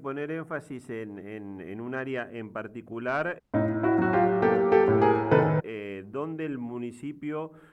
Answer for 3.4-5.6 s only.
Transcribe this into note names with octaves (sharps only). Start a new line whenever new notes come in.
A2 D#4
E4 F#4
F#3 F#4
F4 G4
A#3 G4 A4
G4 A4
A2
G#4 A#4
D#3 A4 B4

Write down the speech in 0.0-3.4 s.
poner énfasis en, en, un área en particular,